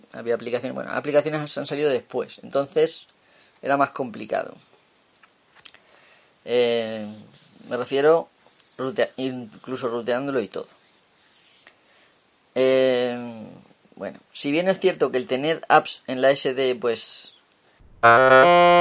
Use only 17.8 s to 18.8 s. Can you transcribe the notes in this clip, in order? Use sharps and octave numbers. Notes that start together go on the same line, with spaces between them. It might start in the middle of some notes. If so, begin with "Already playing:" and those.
A#2
C3
C3
F3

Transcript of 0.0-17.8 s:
Había aplicaciones, bueno, aplicaciones han salido después. Entonces, era más complicado. Eh, me refiero incluso ruteándolo y todo. Eh, bueno, si bien es cierto que el tener apps en la SD pues